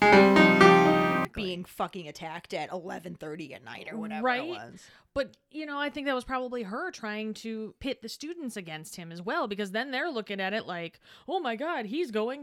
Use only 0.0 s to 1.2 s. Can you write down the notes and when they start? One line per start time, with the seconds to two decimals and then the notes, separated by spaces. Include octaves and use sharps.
0.02 G#3
0.12 G3 C4
0.36 F3 D#4
0.61 F3 G4
0.85 D#4
1.10 C4